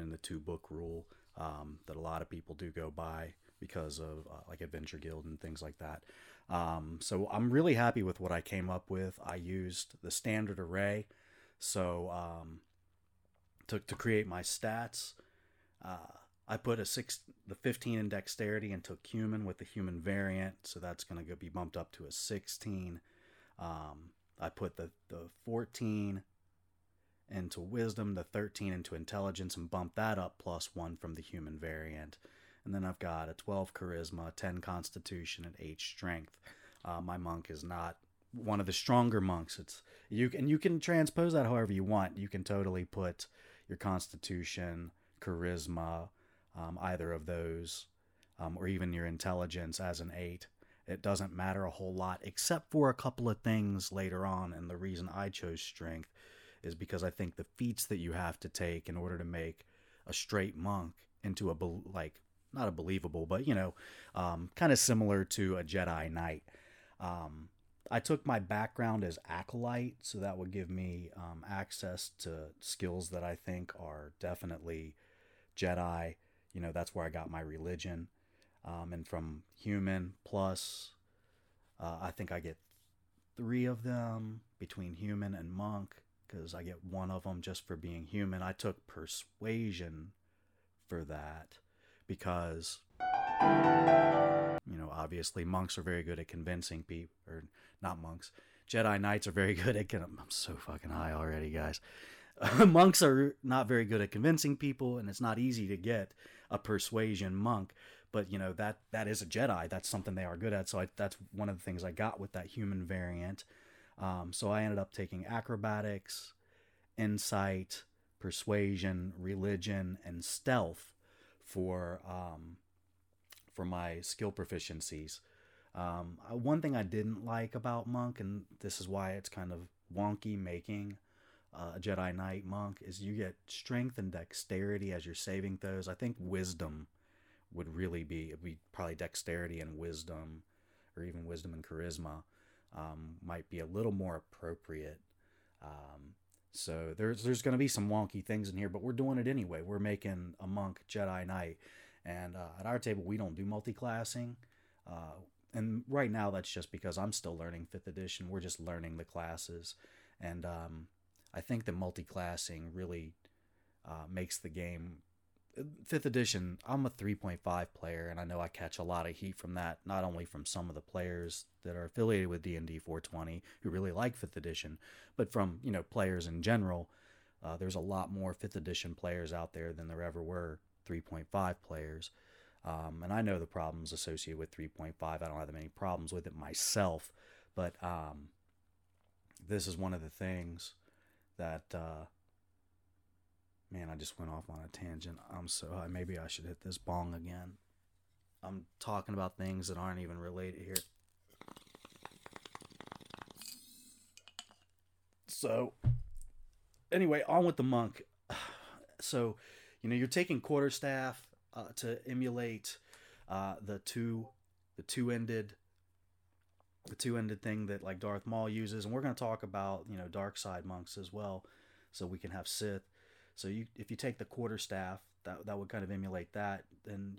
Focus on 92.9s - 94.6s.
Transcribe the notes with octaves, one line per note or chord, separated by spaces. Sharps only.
F#5
G5
A5
G1 G2 E3 G5 B5
F#5 A5
E5 G5
D5 F#5